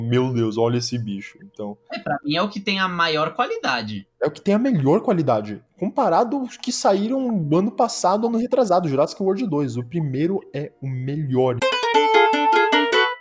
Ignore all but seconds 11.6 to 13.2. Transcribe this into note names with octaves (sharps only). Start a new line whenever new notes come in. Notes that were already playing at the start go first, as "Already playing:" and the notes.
C5
B4
A#4
D4 A4
F4 G#4
D4
F4 G#4
D4 A#4
F#4 A4 B4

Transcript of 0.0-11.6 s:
meu Deus, olha esse bicho. Então. É, pra mim é o que tem a maior qualidade. É o que tem a melhor qualidade. Comparado aos que saíram ano passado, ano retrasado, Jurassic World 2. O primeiro é o melhor